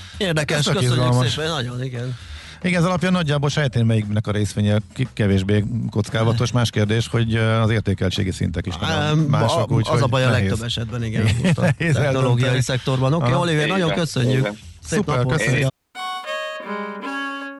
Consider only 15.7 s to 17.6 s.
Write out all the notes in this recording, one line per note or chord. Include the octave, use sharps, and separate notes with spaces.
F#5 C#6
C#5 D#5
G3 G#3
C#4 C#5